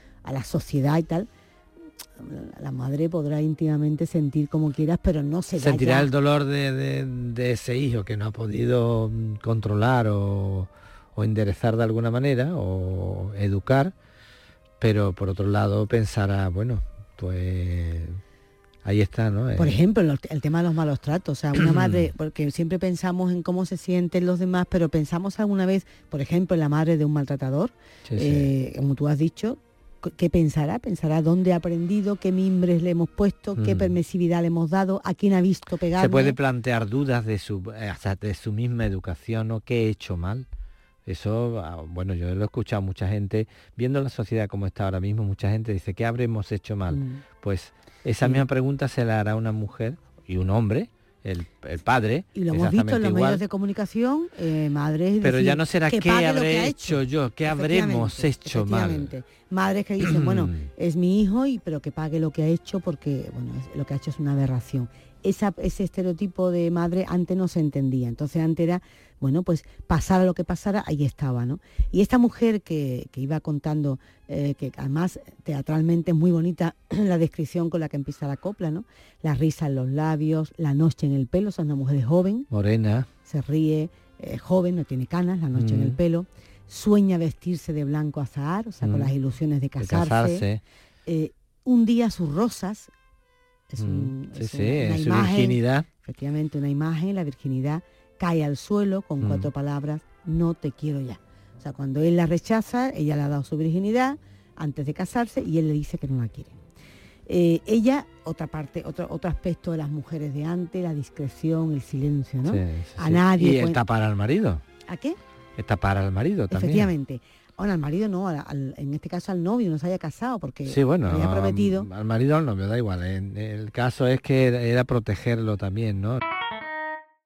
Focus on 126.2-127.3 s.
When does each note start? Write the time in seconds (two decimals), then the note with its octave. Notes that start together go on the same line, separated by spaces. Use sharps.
126.21 E4
126.31 F#4
126.41 A#4
126.51 A3
126.61 D#4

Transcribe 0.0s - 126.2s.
a la sociedad y tal. La madre podrá íntimamente sentir como quieras, pero no se Sentirá el dolor de, ese hijo que no ha podido mm, controlar o, o enderezar de alguna manera o educar, pero por otro lado pensará, bueno, pues Ahí está, ¿no? Por eh, ejemplo, el, tema de los malos tratos. O sea, una madre, porque siempre pensamos en cómo se sienten los demás, pero pensamos alguna vez, por ejemplo, en la madre de un maltratador, eh, como tú has dicho, ¿qué pensará? Pensará dónde ha aprendido, qué mimbres le hemos puesto, qué mm. permisividad le hemos dado, a quién ha visto pegar. Se puede plantear dudas de su, eh, de su misma educación o qué he hecho mal. Eso, ah, bueno, yo lo he escuchado mucha gente, viendo la sociedad como está ahora mismo, mucha gente dice, ¿qué habremos hecho mal? Mm. Pues esa misma pregunta se la hará una mujer y un hombre, el, padre. Y lo hemos visto en los medios de comunicación, eh, madres. Pero ya no será qué habré hecho yo, qué habremos hecho mal. Madres que dicen, bueno, es mi hijo, y pero que pague lo que ha hecho porque bueno, lo que ha hecho es una aberración ese estereotipo de madre antes no se entendía. Entonces antes era, bueno, pues pasara lo que pasara, ahí estaba, ¿no? Y esta mujer que, iba contando, eh, que además teatralmente es muy bonita la descripción con la que empieza la copla, ¿no? La risa en los labios, la noche en el pelo, o sea, una mujer joven. Morena. Se ríe, eh, joven, no tiene canas, la noche en el mm. pelo. Sueña vestirse de blanco azahar, o sea, con mm. las ilusiones de casarse. Eh, un día sus rosas es, mm, una, virginidad. Efectivamente, una imagen, la virginidad cae al suelo con mm. cuatro palabras, no te quiero ya. O sea, cuando él la rechaza, ella le ha dado su virginidad antes de casarse y él le dice que no la quiere. Eh, ella, otra parte, otro, otro aspecto de las mujeres de antes, la discreción, el silencio, ¿no? a nadie. Y el tapar al marido. ¿A qué? El tapar al marido también. Efectivamente. Bueno, al marido no, en este caso al novio no se haya casado porque sí, bueno, había prometido. Al marido al novio, da igual. el caso es que era, protegerlo también, ¿no?